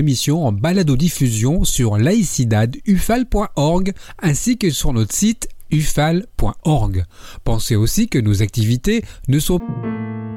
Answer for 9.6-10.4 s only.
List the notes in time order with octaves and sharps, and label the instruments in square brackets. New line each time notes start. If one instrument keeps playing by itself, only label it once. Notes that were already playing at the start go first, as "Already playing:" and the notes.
Already playing: [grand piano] A#3
[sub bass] A#2
[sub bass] A2 [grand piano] A3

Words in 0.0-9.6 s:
émission en balado-diffusion sur laicidadufal.org ainsi que sur notre site ufal.org. Pensez aussi que nos activités ne sont